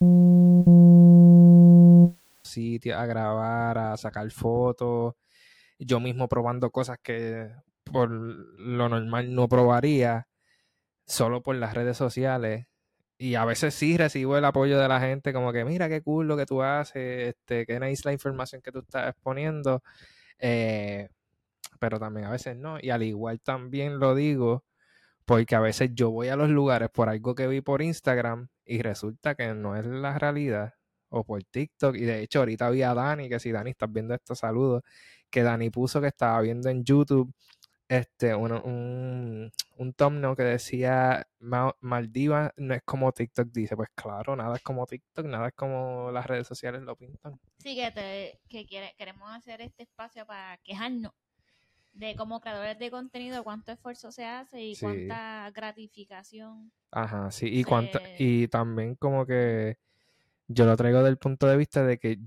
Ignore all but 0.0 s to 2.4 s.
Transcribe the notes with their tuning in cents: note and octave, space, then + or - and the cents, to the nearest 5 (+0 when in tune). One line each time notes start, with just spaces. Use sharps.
F3 +20
F3 -15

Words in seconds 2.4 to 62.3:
sitios, a grabar, a sacar fotos, yo mismo probando cosas que por lo normal no probaría, solo por las redes sociales. Y a veces sí recibo el apoyo de la gente, como que mira qué cool lo que tú haces, este, qué nice la información que tú estás exponiendo. Eh, pero también a veces no. Y al igual también lo digo, porque a veces yo voy a los lugares por algo que vi por Instagram y resulta que no es la realidad. O por TikTok. Y de hecho, ahorita vi a Dani, que si Dani estás viendo estos saludos, que Dani puso que estaba viendo en YouTube este, un, un, un thumbnail que decía "Ma- Maldivas no es como TikTok. Dice, pues claro, nada es como TikTok, nada es como las redes sociales lo pintan. Sí, que, te- que queremos hacer este espacio para quejarnos de como creadores de contenido cuánto esfuerzo se hace y Sí. cuánta gratificación. Ajá, sí, y, cuánta- y también como que yo lo traigo del punto de vista de que